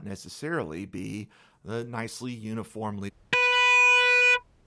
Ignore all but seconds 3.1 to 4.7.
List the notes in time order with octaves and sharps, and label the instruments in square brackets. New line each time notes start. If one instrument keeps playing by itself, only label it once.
[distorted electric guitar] B4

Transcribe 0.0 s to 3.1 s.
necessarily be uh, nicely uniformly